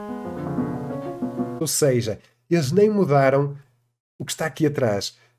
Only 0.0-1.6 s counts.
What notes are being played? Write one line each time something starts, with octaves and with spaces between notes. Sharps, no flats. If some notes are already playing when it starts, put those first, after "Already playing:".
Already playing: G#3
B3
F2 F3
F2 D3
C#3
B2 D3
D3
C#4
F4
B2 C#4
B2 F4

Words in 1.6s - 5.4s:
Ou seja, eles nem mudaram o que está aqui atrás.